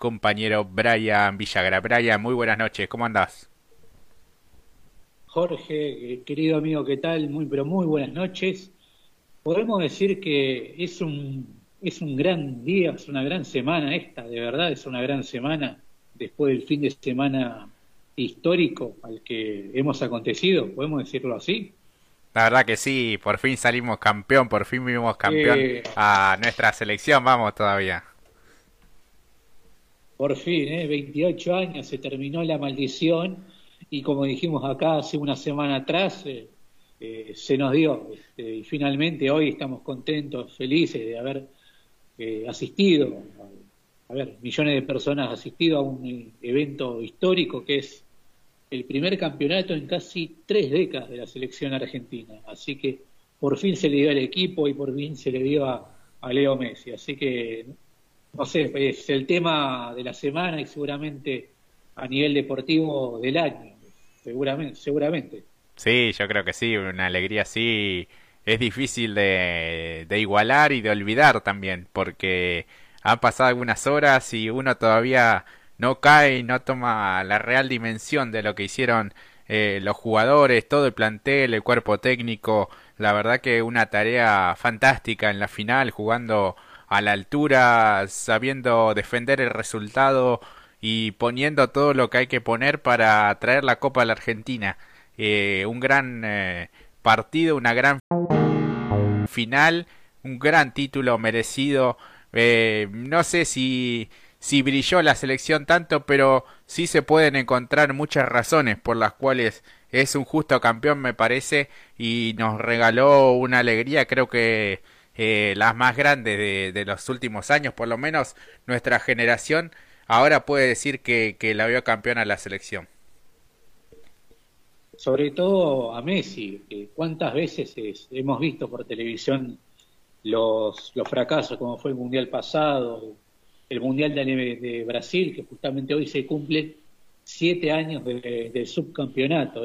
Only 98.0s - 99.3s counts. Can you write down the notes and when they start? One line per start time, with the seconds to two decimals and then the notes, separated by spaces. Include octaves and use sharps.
98.11 F3
98.30 C2 A#2 D#3 G#3
98.91 G#2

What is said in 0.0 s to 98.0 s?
compañero Brian Villagra. Brian, muy buenas noches, ¿cómo andás? Jorge, eh, querido amigo, ¿qué tal? Muy, pero muy buenas noches. Podemos decir que es un, es un gran día, es una gran semana esta, de verdad, es una gran semana después del fin de semana histórico al que hemos acontecido, podemos decirlo así. La verdad que sí, por fin salimos campeón, por fin vimos campeón eh, a nuestra selección, vamos todavía. Por fin, ¿eh? 28 años, se terminó la maldición y como dijimos acá hace una semana atrás, eh, eh, se nos dio. Este, y finalmente hoy estamos contentos, felices de haber eh, asistido, a, ver, millones de personas asistido a un evento histórico que es el primer campeonato en casi tres décadas de la selección argentina. Así que por fin se le dio al equipo y por fin se le dio a Leo Messi. Así que, no sé, es el tema de la semana y seguramente a nivel deportivo del año seguramente, seguramente. Sí, yo creo que sí, una alegría así es difícil de, de igualar y de olvidar también, porque han pasado algunas horas y uno todavía no cae y no toma la real dimensión de lo que hicieron eh, los jugadores, todo el plantel, el cuerpo técnico. La verdad que una tarea fantástica en la final, jugando a la altura, sabiendo defender el resultado y poniendo todo lo que hay que poner para traer la Copa a la Argentina. Eh, un gran eh, partido, una gran